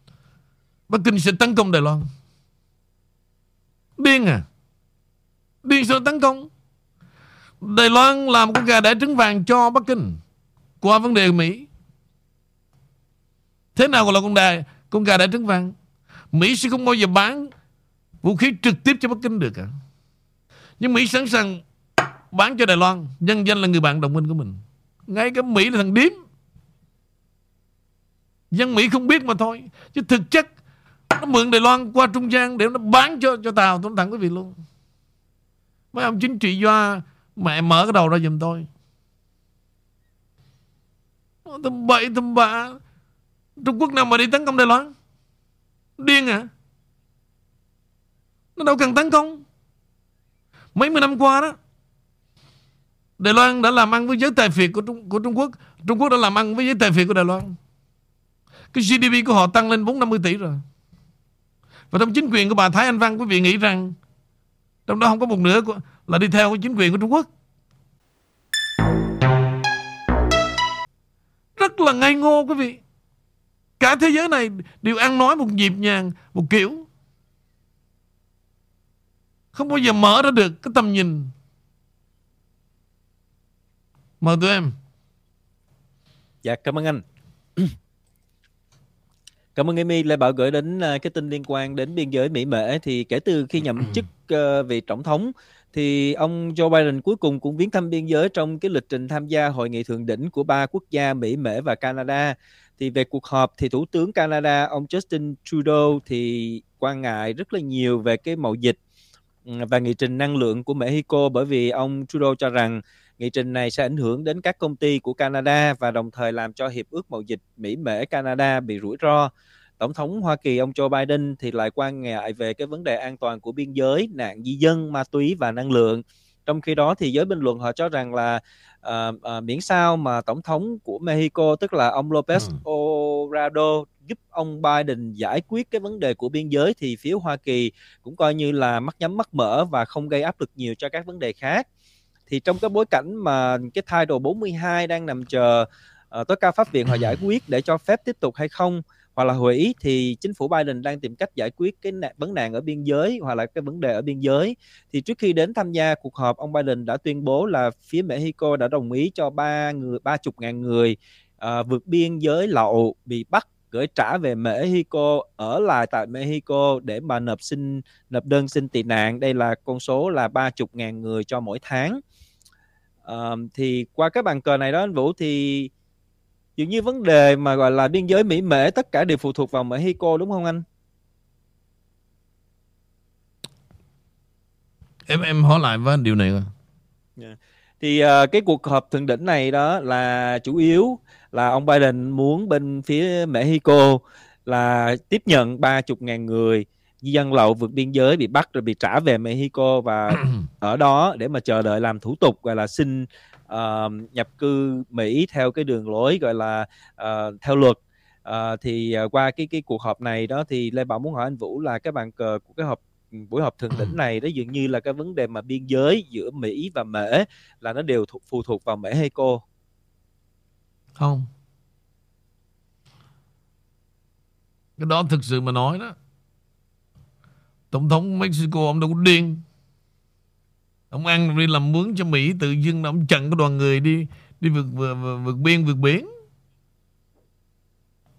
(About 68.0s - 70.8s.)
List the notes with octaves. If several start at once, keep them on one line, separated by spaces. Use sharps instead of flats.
A6
A1
C3
G#5
B1
E5
B5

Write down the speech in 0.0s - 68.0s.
Bắc Kinh sẽ tấn công Đài Loan. Điên à? Điên sao tấn công? Đài Loan làm con gà đẻ trứng vàng cho Bắc Kinh Qua vấn đề Mỹ. Thế nào gọi là con gà Con gà đẻ trứng vàng? Mỹ sẽ không bao giờ bán Vũ khí trực tiếp cho Bắc Kinh được cả. Nhưng Mỹ sẵn sàng Bán cho Đài Loan. Nhân danh là người bạn đồng minh của mình ngay cả Mỹ là thằng điếm. Dân Mỹ không biết mà thôi. Chứ thực chất, Nó mượn Đài Loan qua Trung Gian Để nó bán cho cho Tàu. Tôi thẳng quý vị luôn. Mấy ông chính trị gia Mẹ mở cái đầu ra giùm tôi. Tầm bậy tầm bạ. Trung Quốc nào mà đi tấn công Đài Loan? Điên à? Nó đâu cần tấn công. Mấy mươi năm qua đó Đài Loan đã làm ăn với giới tài phiệt của Trung, của Trung Quốc Trung Quốc đã làm ăn với giới tài phiệt của Đài Loan Cái GDP của họ tăng lên 450 tỷ rồi Và trong chính quyền của bà Thái Anh Văn Quý vị nghĩ rằng Trong đó không có một nửa của, là đi theo chính quyền của Trung Quốc